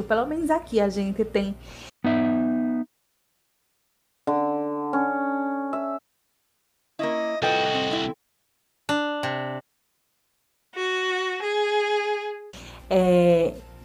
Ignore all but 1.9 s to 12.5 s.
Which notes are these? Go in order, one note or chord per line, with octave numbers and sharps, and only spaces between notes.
B3 D#4 E5
D3
C#4
E5
A#3 C#4 E4 D#5
C2 F4 F#4 A4 B4 D#5 G5
C4
C4 E4
D4
C3
F#4
G#4